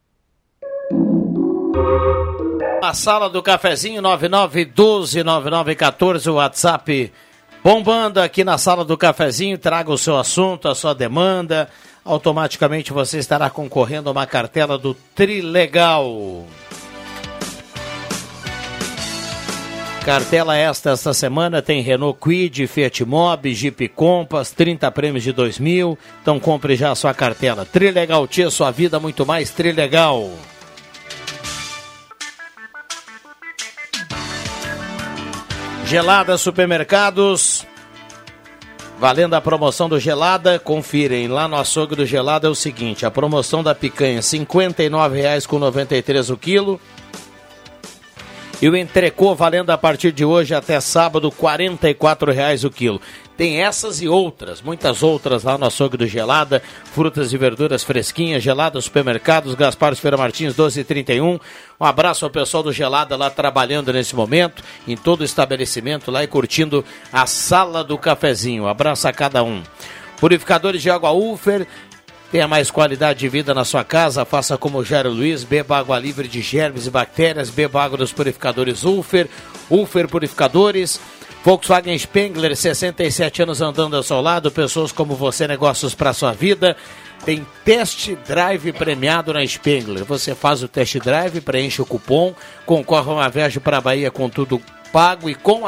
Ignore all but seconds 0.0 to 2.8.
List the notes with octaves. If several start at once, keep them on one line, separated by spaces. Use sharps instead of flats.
C#5
F3 G#3 A#3 C4 C#4 E4
C#4 E4 F#4
E2 G4 C5 A#5 C#6 D#6
E4 A#4
C5 D5 D#5 F#5 G#5 A5